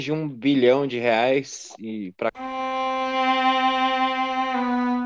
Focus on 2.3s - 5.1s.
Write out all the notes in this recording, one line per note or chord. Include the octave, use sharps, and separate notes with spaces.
C4
B3